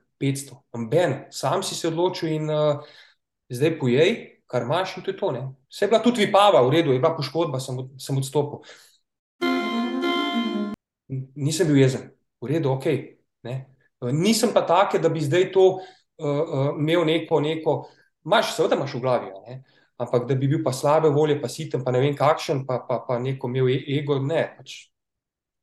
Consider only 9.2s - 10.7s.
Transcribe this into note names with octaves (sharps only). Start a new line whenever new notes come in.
C4 F4
A3
A#3
B3
C4
C#4 F4
D4
A#3
A3
G#3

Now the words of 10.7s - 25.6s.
Nisem bil jezen, v redu, ok. Ne? Uh, nisem pa take, da bi zdaj to uh, uh, imel neko, neko, imaš, seveda imaš v glavi, ne? ampak da bi bil pa slabe volje, pa sitem, pa ne vem kakšen, pa, pa, pa neko imel e-, ego, ne, pač